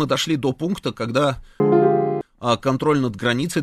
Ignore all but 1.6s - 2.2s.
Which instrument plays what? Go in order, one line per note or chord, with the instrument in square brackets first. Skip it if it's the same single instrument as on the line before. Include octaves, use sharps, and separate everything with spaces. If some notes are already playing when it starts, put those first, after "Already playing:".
Already playing: [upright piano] D3 F3 G#3 G#4
F4
G4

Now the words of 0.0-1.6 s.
мы дошли до пункта, когда